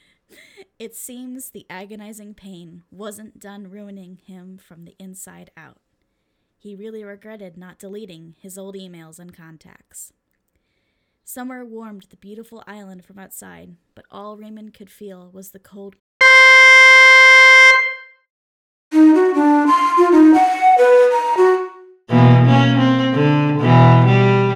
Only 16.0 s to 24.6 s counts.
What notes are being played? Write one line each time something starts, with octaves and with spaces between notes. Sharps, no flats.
C5 C6
D#4
F#4
D4
C6
F4
D#4
F#5
B4
A#5
F#4
B2 E3 A#3
A#3 C#4
C4
D3
B2 E3
G3